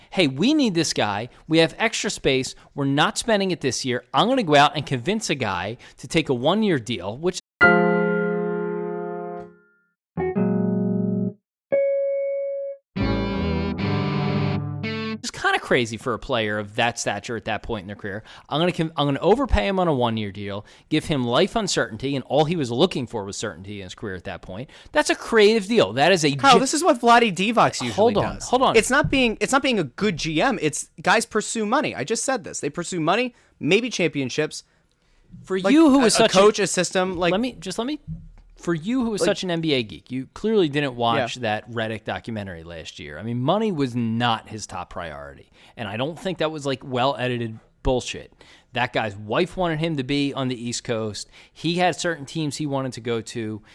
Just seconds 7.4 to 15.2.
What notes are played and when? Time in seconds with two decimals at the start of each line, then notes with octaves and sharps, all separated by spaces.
7.61 F3 G#3 F4 F6 B6
10.17 E2 F#4
10.36 A#2 F#3 G#3
11.72 C#5
12.97 A1 G3 C#4
13.38 E2
13.78 F2 G#2 D3 G3
14.84 A3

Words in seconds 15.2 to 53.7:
is kind of crazy for a player of that stature at that point in their career. I'm going to I'm going to overpay him on a one-year deal, give him life uncertainty, and all he was looking for was certainty in his career at that point. That's a creative deal. That is a Kyle, G- this is what Vlade Divac usually Hold on, does. hold on. It's not being it's not being a good GM. It's guys pursue money. I just said this. They pursue money, maybe championships. For Like, you who a, is a coach, a, a system. Like let me just let me for you who was such an NBA geek, you clearly didn't watch that Redick documentary last year. I mean, money was not his top priority, and I don't think that was like well edited bullshit. That guy's wife wanted him to be on the East Coast. He had certain teams he wanted to go to.